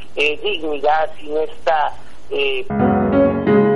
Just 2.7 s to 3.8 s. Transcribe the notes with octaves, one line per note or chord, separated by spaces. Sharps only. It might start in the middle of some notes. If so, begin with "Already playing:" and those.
Already playing: C#2
F#2 B3
F#1
C#4
F#1
C#3 G#3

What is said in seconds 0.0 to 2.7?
eh, dignidad, sin esta eh,